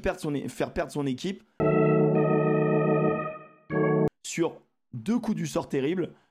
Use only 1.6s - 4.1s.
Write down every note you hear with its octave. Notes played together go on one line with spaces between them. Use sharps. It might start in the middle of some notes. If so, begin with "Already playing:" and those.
Already playing: D#3 F#3 A3 E5
D#5
D#3 F#3 A3 C#5